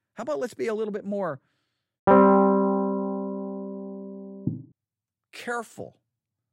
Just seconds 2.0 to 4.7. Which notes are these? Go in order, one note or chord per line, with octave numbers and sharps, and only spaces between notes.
G3 C4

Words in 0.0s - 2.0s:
How about let's be a little bit more